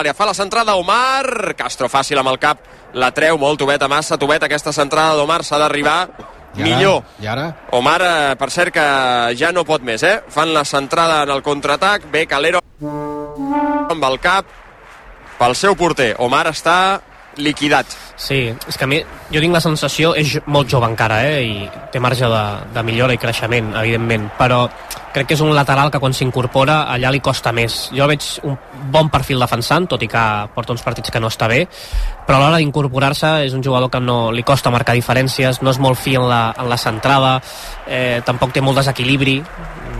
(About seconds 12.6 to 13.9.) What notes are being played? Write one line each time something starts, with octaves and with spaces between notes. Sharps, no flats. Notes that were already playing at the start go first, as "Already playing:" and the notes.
D3
C#4
D4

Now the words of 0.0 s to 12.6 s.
l'àrea, fa la centrada Omar, Castro fàcil amb el cap, la treu molt tubeta, massa tubeta, aquesta centrada d'Omar s'ha d'arribar I ara? millor. I ara? Omar, eh, per cert, que ja no pot més, eh? Fan la centrada en el contraatac, ve Calero